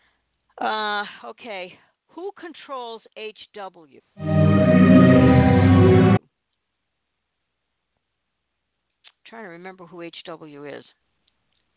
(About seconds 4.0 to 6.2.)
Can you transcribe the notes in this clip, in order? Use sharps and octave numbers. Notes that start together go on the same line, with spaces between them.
G2 D#3 G3 D#5
C3 F#3 B3
C3 D#3 F#3 C4
E2 B2 G3 C4 B4
G2 F#3 C4 F#4
A2 E3 G3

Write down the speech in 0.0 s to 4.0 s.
Uh, okay, who controls HW?